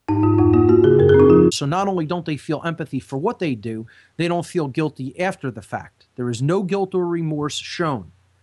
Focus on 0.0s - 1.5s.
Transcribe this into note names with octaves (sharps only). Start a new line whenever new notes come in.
G#2 D#4
G#2 F4
F2 D#4
A#3 F4
A#3 F#4
C#3 G#4
F#2 A#4
G#4
C4
D#4
F3 F4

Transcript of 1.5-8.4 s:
So, not only don't they feel empathy for what they do, they don't feel guilty after the fact. There is no guilt or remorse shown